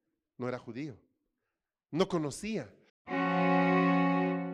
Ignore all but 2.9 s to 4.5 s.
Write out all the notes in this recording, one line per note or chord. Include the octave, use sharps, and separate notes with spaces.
F3 C#4 F#4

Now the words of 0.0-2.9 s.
No era judío. No conocía.